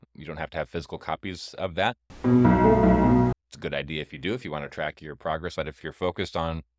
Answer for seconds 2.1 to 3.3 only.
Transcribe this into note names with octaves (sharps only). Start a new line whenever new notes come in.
B2
B1
A3
B1
B2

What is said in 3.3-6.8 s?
It's a good idea if you do, if you want to track your progress. But if you're focused on